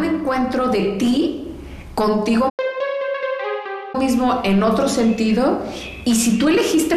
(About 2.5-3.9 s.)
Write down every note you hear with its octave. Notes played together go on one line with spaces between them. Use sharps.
C5
C#5
C5
C#5
C5
G4
G#4
G4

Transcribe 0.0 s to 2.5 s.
encuentro de ti contigo